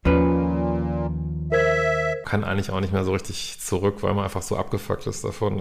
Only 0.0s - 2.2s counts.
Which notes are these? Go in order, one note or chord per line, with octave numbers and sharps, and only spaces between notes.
D#2 A#2 F3 C#4 B4
A#4 C5 E5 G#6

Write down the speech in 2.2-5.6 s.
kann eigentlich auch nicht mehr so richtig zurück, weil man einfach so abgefuckt ist davon